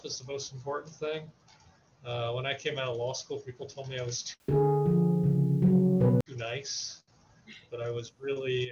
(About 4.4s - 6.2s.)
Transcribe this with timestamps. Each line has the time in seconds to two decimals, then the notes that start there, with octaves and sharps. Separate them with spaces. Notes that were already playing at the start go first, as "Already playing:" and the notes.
4.48 D3 G#4
4.86 F3
5.24 C#3
5.62 F#3
6.00 B2 B4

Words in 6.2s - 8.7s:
too nice, but I was really,